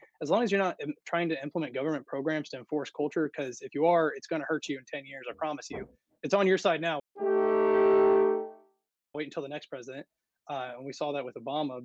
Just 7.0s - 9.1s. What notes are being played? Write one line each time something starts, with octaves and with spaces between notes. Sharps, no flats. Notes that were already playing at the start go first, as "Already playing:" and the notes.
A3 D#4 G4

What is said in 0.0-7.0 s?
As long as you're not Im- trying to implement government programs to enforce culture, because if you are, it's going to hurt you in 10 years, I promise you it's on your side now.